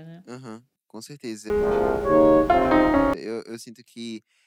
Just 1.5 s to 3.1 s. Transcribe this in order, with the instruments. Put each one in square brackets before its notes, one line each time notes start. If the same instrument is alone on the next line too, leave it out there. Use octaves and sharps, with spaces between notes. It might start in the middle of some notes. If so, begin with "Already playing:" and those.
Already playing: [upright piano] G#3
[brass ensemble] C2 A#2 F3
D#3 A#3 D#4 G4 C#5
[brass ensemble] F2 C3 G3 C4 [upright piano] F4
[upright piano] D#4
C#4